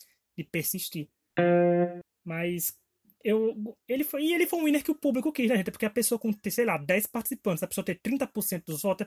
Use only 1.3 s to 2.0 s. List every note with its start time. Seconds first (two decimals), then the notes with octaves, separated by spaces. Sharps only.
1.38 F3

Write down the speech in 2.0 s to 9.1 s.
Mas eu, ele foi, e ele foi um winner que o público quis, né, gente? Porque a pessoa com, sei lá, 10 participantes, a pessoa ter 30% dos votos, é